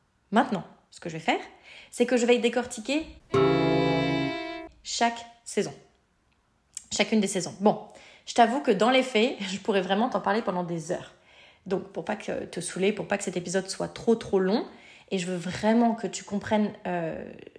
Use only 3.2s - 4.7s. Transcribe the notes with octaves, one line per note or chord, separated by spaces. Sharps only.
D2 C#3 E3 E4 F4 G4 E6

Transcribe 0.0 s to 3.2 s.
Maintenant, ce que je vais faire, c'est que je vais décortiquer